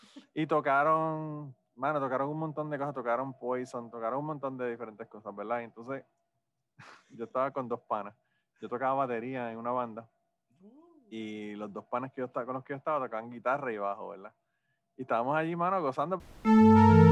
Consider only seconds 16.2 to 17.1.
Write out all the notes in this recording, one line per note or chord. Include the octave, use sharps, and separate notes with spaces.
A3 A4
G2
G2 A#4
E3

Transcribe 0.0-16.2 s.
Y tocaron, mano, tocaron un montón de cosas, tocaron Poison, tocaron un montón de diferentes cosas, ¿verdad? Y entonces yo estaba con dos panas. Yo tocaba batería en una banda y los dos panas que yo estaba, con los que yo estaba tocaban guitarra y bajo, ¿verdad? Y estábamos allí, mano, gozando